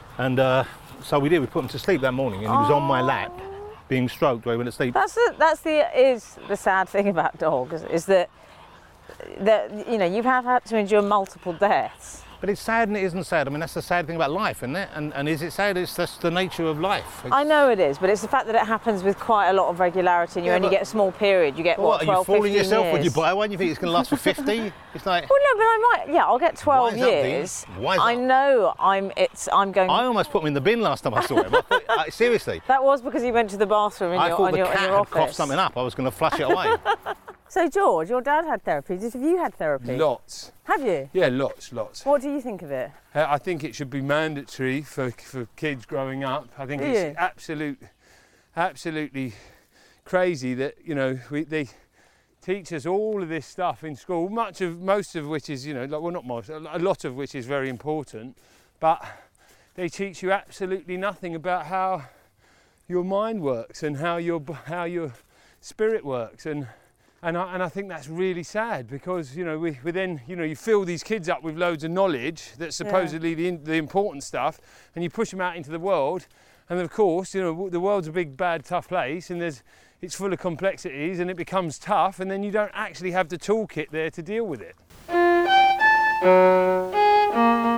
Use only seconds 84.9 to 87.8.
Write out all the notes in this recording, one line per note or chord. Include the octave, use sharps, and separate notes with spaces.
F4
G5
A5
F#3
G#4
A#3